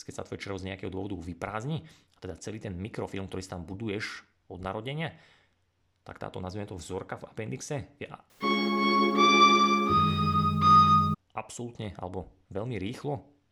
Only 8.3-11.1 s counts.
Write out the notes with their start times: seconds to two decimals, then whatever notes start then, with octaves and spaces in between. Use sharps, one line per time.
8.42 G#3 C#4 F4 G#4 C#6
8.79 C#6
9.16 D6
9.89 F#2 D#3 G#3 D#6
10.62 D#6